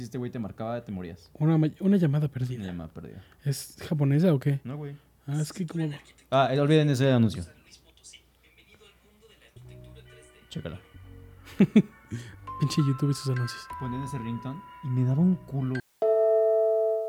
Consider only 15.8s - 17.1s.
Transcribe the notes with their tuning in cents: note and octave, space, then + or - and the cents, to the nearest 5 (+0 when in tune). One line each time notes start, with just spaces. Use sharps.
A4 +0 E5 +0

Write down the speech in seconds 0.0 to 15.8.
este güey te marcaba, te morías. Una, una llamada Una perdida. llamada perdida. ¿Es japonesa o qué? No, güey. Ah, es que como... Ah, eh, olviden ese anuncio. Chécala. Pinche YouTube y sus anuncios. Ponían ese ringtone y me daba un culo,